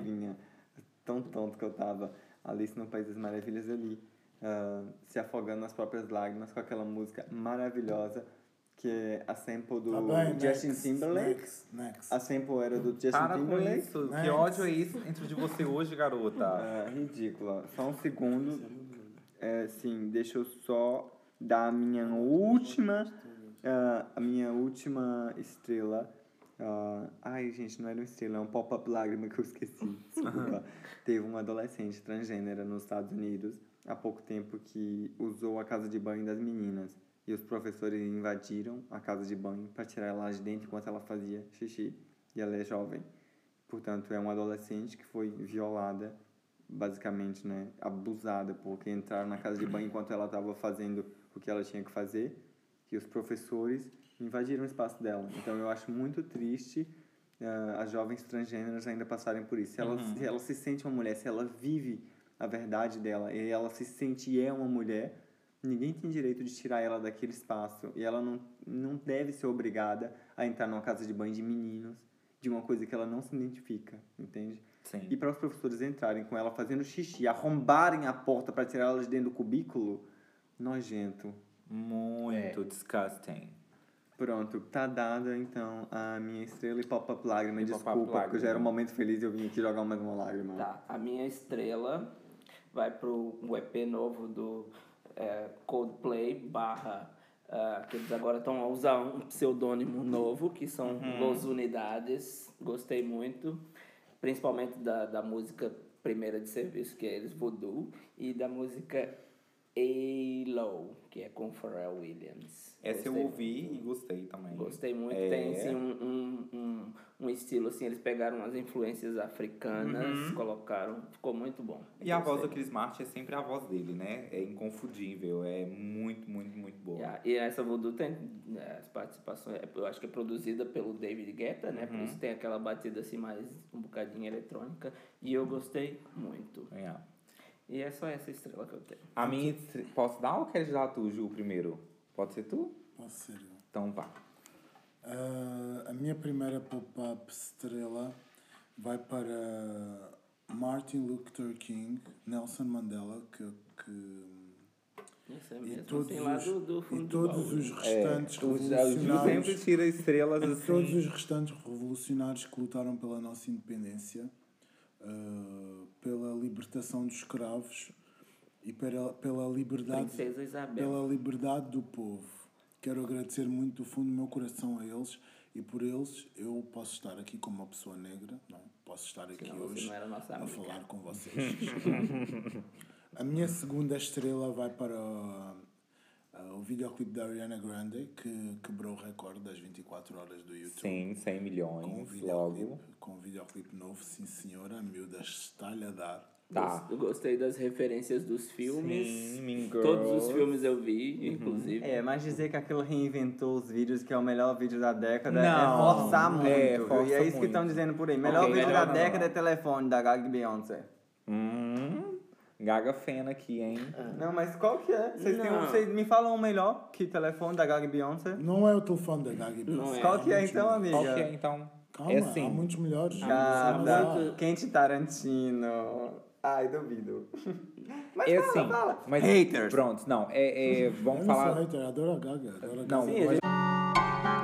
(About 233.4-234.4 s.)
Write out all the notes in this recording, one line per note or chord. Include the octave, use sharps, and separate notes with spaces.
C#3 F#3 D4 A#5
C#3 G4 F#5 G#5 A5 C6
G#3 C#4 F#4 G4 G5 G#5